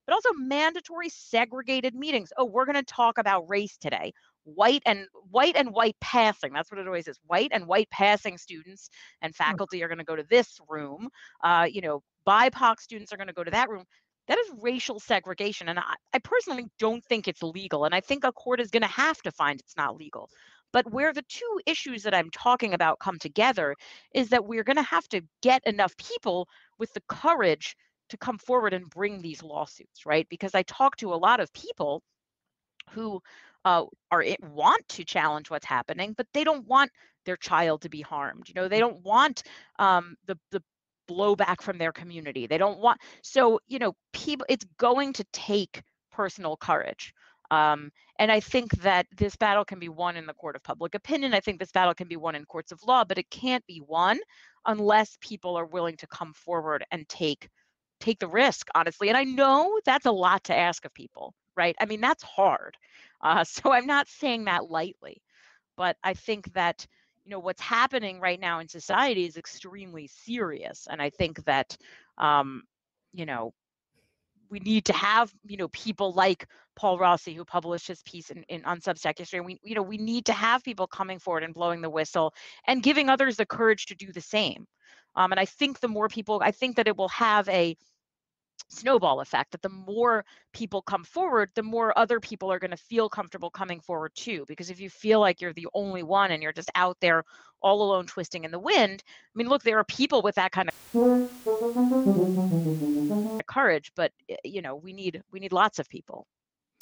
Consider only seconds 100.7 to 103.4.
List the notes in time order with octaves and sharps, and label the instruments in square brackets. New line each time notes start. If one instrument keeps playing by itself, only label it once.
[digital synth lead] A#3
B3
A3
A#3
B3
C4
G3
F3
F#3
F#3
E3
D#3
D3
D3
G#3
A3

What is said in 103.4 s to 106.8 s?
of courage but you know we need we need lots of people.